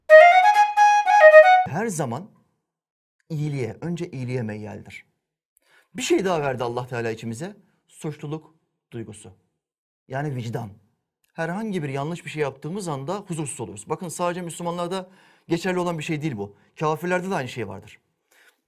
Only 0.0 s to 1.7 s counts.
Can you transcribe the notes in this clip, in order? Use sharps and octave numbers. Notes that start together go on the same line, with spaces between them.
D#5
F5
F#5
G#5
G#5
G#5
F#5
G#5
D#5
D#5
F#5